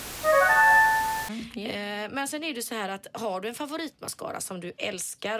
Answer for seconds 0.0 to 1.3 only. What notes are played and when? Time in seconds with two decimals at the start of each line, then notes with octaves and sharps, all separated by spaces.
0.24 D#5
0.32 C#5
0.40 F#5
0.49 A5